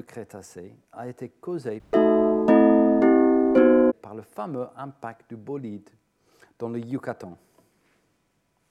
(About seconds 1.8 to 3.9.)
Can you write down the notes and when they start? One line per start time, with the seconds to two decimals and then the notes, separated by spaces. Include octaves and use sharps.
1.93 A3 D#4 F#4 A4 E5
2.48 A3 C4 E4 A4 D#5
3.02 C4 E4 G4
3.55 B3 D#4 F#4 C5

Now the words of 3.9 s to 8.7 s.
par le fameux impact du bolide dans le Yucatan,